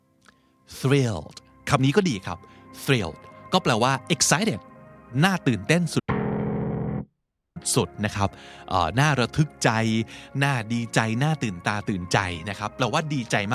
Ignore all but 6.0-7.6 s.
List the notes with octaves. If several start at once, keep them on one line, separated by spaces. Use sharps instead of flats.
E1 C#2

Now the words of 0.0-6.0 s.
thrilled คำนี้ก็ดีครับ thrilled ก็แปลว่า excited น่าตื่นเต้น